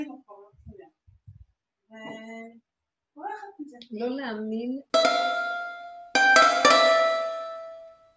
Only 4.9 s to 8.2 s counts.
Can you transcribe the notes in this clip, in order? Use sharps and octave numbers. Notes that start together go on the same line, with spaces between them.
E5
F5
G5
E5
F5
D5
E5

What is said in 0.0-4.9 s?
מקום לתפקד. לא להאמין